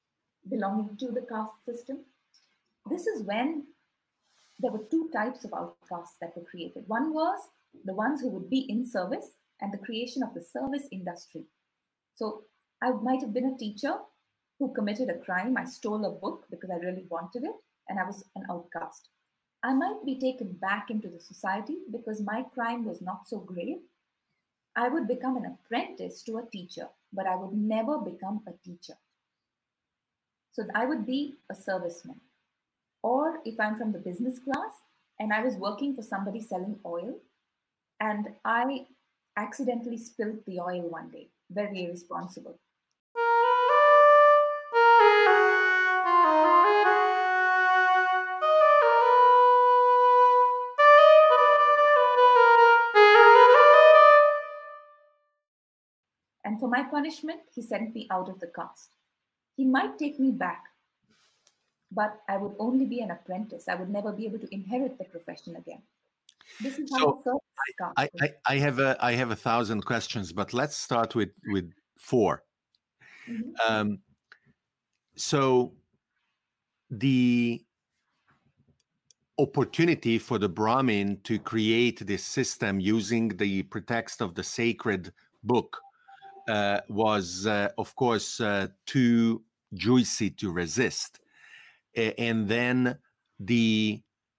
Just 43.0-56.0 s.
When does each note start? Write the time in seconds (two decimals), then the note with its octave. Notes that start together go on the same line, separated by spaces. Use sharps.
43.16 A#4
43.43 B4
43.69 D5
44.74 A#4
45.00 G#4
45.27 F#4
46.05 F4
46.25 D#4
46.45 F4
46.64 G#4
46.85 F#4
48.42 D#5
48.61 D5
48.82 A#4
49.01 B4
50.79 D5
50.98 D#5
51.31 B4
51.37 D5
51.58 D5
51.77 D5
51.96 B4
52.17 B4
52.36 A#4
52.56 A#4
52.95 G#4
53.15 A#4
53.35 B4
53.48 B4
53.55 D5
53.74 D#5
53.94 D5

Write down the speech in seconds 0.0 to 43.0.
belonging to the caste system. This is when there were two types of outcasts that were created. One was the ones who would be in service and the creation of the service industry. So I might have been a teacher who committed a crime. I stole a book because I really wanted it, and I was an outcast. I might be taken back into the society because my crime was not so grave. I would become an apprentice to a teacher, but I would never become a teacher. So I would be a serviceman. Or if I'm from the business class and I was working for somebody selling oil and I accidentally spilled the oil one day, very irresponsible.